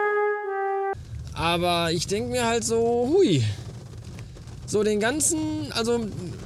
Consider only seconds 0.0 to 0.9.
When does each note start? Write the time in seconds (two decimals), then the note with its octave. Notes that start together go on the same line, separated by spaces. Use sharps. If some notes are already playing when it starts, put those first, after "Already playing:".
Already playing: G#4
0.43 G4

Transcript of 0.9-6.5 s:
Aber ich denke mir halt so, hui. So den ganzen, also